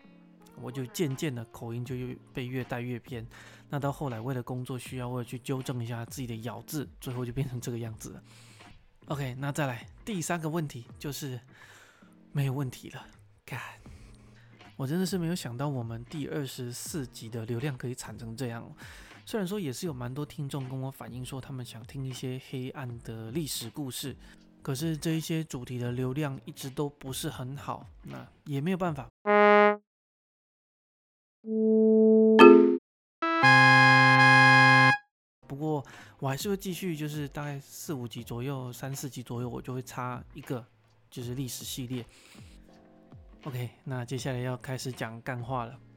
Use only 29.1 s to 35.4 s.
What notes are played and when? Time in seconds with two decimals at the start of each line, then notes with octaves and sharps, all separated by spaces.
29.27 G#3
31.47 A3
32.39 C4 F4 G#4
33.22 E4
33.43 C3 G#5 C6
34.18 G#5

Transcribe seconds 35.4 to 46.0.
不过我还是会继续，就是大概四五集左右、三四集左右，我就会插一个，就是历史系列。OK，那接下来要开始讲干话了。